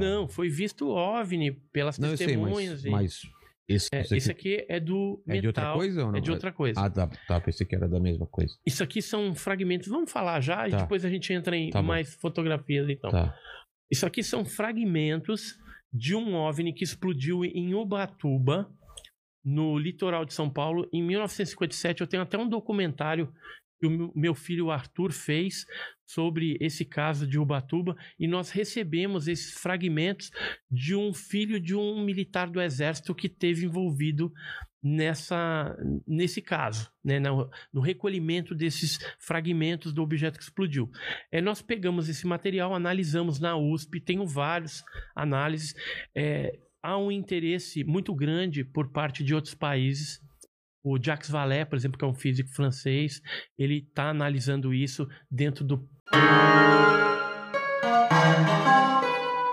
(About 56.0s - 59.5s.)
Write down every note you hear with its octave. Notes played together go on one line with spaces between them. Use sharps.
D3 D#3 G#3 C#5 D#5 F6
C#5
A#3
D#3
G3
C4
B4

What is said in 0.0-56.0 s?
Não, foi visto OVNI pelas Não, eu sei, testemunhas. mas, e- mas esse, É, esse aqui aqui é do é de outra metal, coisa ou não? É de outra coisa. Ah, tá, tá, pensei que era da mesma coisa. Isso aqui são fragmentos. Vamos falar já e Tá. depois a gente entra em Tá bom. mais fotografias, então. Tá. Isso aqui são fragmentos de um OVNI que explodiu em Ubatuba, no litoral de São Paulo, em 1957. Eu tenho até um documentário que o meu- filho Arthur fez sobre esse caso de Ubatuba e nós recebemos esses fragmentos de um filho de um militar do exército que teve envolvido nessa nesse caso, né, no, no recolhimento desses fragmentos do objeto que explodiu. É, nós pegamos esse material, analisamos na USP, tenho vários análises. É, há um interesse muito grande por parte de outros países. O Jacques Vallée, por exemplo, que é um físico francês, ele está analisando isso dentro do